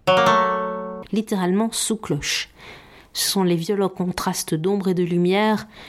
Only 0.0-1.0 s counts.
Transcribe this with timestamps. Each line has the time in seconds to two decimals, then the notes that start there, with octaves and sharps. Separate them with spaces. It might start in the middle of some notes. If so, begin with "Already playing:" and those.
0.07 F#3
0.17 A#3
0.26 A3